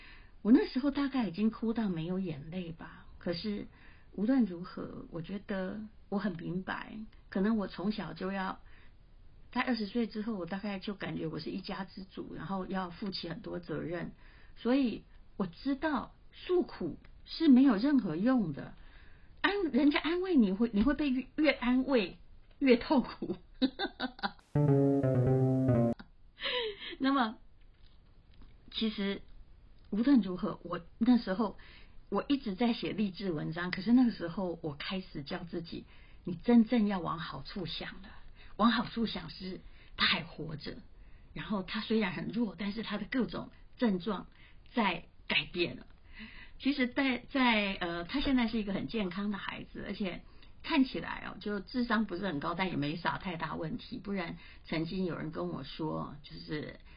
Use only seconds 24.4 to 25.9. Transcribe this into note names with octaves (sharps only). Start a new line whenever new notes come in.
D3
C#3
C3
B2
C3
B2
A#2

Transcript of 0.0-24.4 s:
我那时候大概已经哭到没有眼泪吧。可是无论如何，我觉得我很明白，可能我从小就要在二十岁之后，我大概就感觉我是一家之主，然后要负起很多责任。所以我知道诉苦是没有任何用的。安人家安慰你会，你会被越，越安慰。越痛苦，